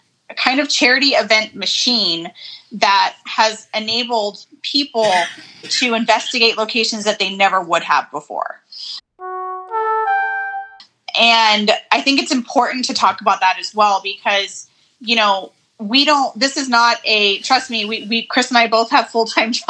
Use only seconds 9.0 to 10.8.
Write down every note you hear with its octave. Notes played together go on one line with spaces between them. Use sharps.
F#4
A4
G5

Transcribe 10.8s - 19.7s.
And I think it's important to talk about that as well because, you know, we don't, this is not a, trust me, we, we Chris and I both have full time